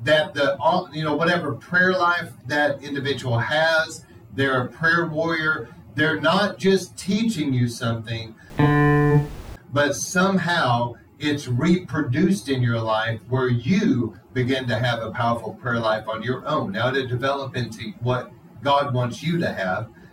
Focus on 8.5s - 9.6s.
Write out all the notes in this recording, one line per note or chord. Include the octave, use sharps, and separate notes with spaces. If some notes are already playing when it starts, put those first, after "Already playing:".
D3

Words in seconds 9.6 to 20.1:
but somehow it's reproduced in your life where you begin to have a powerful prayer life on your own. Now to develop into what God wants you to have,